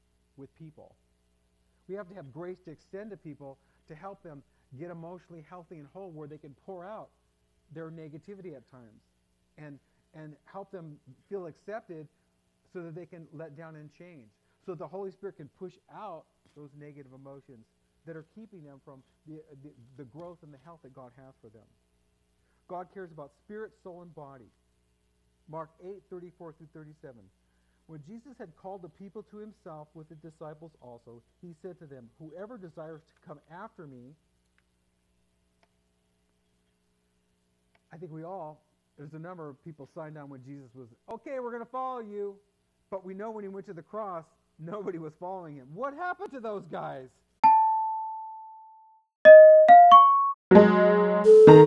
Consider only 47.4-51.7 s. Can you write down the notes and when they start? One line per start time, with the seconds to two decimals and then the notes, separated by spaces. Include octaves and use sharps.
47.44 A5
49.25 D#5
49.69 F5
49.92 C#6
50.51 F#3 G#3
51.25 A4
51.47 D#3 A#5